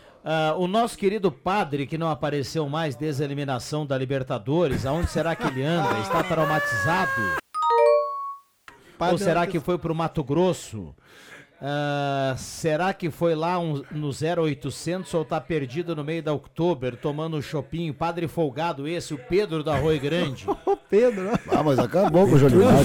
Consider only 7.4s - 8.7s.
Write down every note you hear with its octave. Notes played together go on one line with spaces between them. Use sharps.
D#6
A#5
A#4
D5
C#6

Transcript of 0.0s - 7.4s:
Ah, o nosso querido padre, que não apareceu mais desde a eliminação da Libertadores, aonde será que ele anda? Está traumatizado?